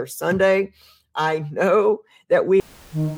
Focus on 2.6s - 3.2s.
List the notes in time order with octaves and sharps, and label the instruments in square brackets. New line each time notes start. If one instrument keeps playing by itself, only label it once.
[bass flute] D#3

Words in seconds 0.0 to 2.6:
or sunday i know that we